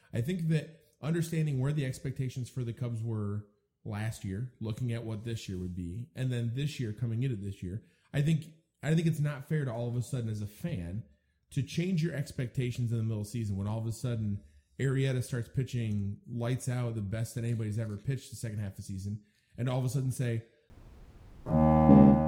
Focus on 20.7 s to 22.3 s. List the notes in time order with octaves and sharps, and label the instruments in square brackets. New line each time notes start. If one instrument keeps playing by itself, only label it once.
[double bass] D#2
[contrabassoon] C#2